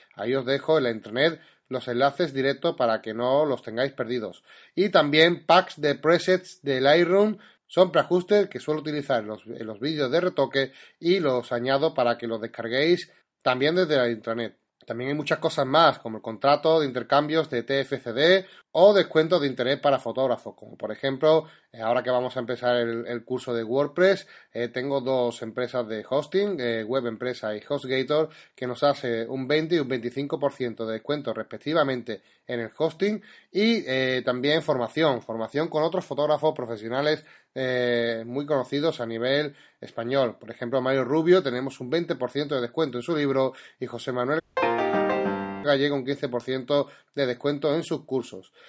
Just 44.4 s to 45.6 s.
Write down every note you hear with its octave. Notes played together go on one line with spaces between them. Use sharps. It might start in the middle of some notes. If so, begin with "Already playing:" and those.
C5
A#2 F4 A#4
D#4 G4
G3 D#4 G4
G4 C5
G2